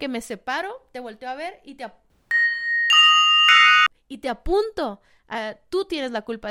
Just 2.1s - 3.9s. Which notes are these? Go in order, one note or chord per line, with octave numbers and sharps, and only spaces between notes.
A#6
D#6 A#6 F7
E6 F#6 A#6 C7 C#7 D#7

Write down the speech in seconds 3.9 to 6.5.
y te apunto. Tú tienes la culpa.